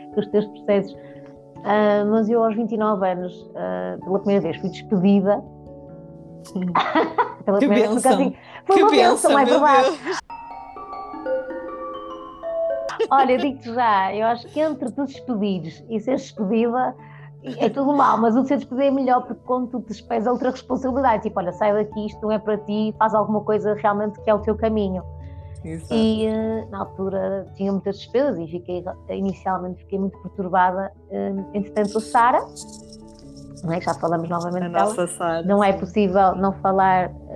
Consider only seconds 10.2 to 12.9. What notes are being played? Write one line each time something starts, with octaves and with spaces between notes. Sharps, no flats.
A#5
G5
G#4
G5
D#4
C5
E4
G#4
C#6
C6
E5
C#5